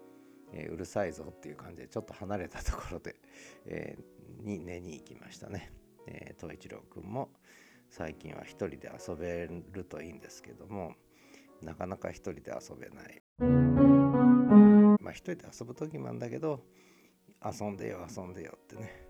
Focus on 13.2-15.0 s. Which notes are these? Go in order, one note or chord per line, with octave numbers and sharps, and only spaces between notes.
E2 C#3 B3
C#4
B3
G#3